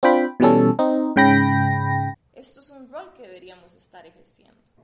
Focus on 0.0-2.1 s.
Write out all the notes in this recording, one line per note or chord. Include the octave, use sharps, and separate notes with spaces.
C4 D4 F4 G5 B5
B2 E3 G3 C#4 A4
C4 D#4
G#2 C#3 G5 B5 A#6